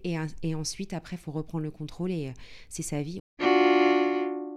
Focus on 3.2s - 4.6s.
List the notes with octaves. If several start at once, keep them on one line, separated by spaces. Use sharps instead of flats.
D4 F4 F#4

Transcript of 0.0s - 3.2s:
Et, et ensuite, après, il faut reprendre le contrôle et c'est sa vie.